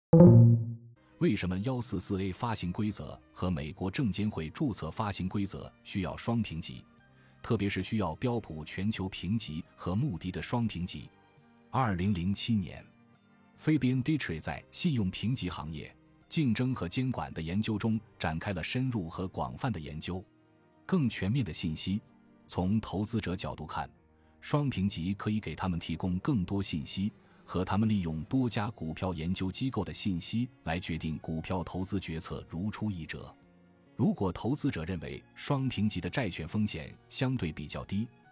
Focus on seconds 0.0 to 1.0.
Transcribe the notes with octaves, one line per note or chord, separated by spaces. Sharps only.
E3
F3
A#2